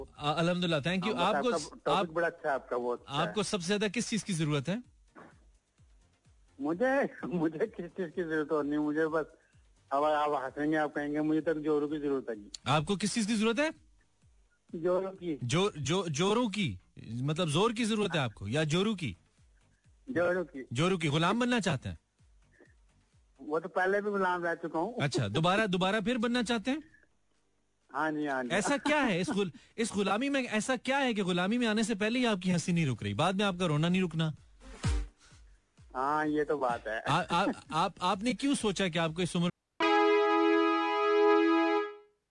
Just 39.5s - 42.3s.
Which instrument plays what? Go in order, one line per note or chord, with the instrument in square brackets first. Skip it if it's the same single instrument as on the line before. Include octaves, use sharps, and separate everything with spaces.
[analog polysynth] E4 G#4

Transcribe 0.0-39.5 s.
तो अलहमदुल्ला थैंक यू हाँ, आपको आप बड़ा अच्छा आपका बहुत अच्छा आपको सबसे ज़्यादा किस चीज़ की ज़रूरत है? मुझे मुझे किस चीज़ की ज़रूरत और नहीं मुझे बस अब आप हंसेंगे आप कहेंगे मुझे तो जोरों की ज़रूरत है आपको किस चीज़ की ज़रूरत है? जोरों की। जो जो जोरों की मतलब ज़ोर की ज़रूरत है आपको या जोरू की? जोरू की। जोरू की गुलाम बनना चाहते हैं। वो तो पहले भी गुलाम रह चुका हूँ। अच्छा दोबारा दोबारा फिर बनना चाहते हैं? हाँ जी हाँ जी। ऐसा क्या है? इस गुल, इस गुलामी में ऐसा क्या है कि गुलामी में आने से पहले ही आपकी हँसी नहीं रुक रही? बाद में आपका रोना नहीं रुकना? हाँ ये तो बात है। आ, आ, आप आपने क्यों सोचा कि आपको इस उम्र